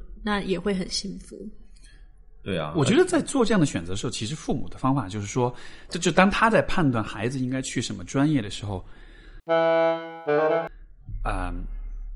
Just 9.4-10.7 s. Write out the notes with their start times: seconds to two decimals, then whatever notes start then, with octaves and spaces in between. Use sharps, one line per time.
9.49 E3
10.28 D3
10.39 D#3
10.49 E3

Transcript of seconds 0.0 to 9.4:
那也会很幸福。对啊，我觉得在做这样的选择的时候，其实父母的方法就是说，这就当他在判断孩子应该去什么专业的时候，